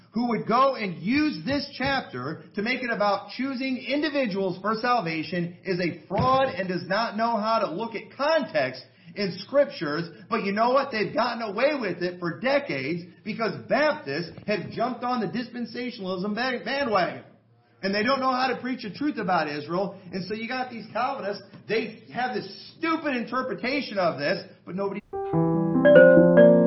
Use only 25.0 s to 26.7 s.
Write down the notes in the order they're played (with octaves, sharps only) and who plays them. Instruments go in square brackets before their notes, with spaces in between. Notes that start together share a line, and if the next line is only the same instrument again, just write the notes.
[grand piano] G4
E3
G3
C4
[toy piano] D5
[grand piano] F3 [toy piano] C5
[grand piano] F3
[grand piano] A#3 [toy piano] D5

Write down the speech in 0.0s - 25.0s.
who would go and use this chapter to make it about choosing individuals for salvation is a fraud and does not know how to look at context in scriptures, but you know what? They've gotten away with it for decades because Baptists have jumped on the dispensationalism bandwagon. And they don't know how to preach the truth about Israel. And so you got these Calvinists, they have this stupid interpretation of this, but nobody